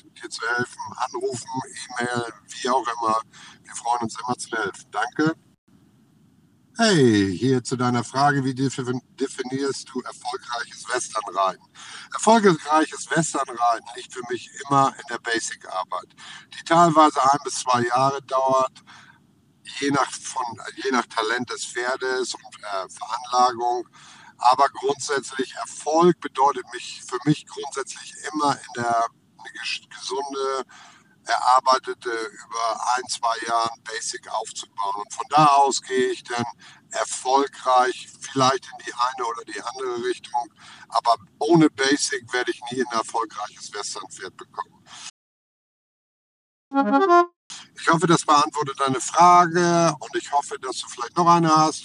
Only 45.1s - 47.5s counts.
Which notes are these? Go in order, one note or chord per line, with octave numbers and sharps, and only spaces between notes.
C#4
G#3
C#4
G4
F4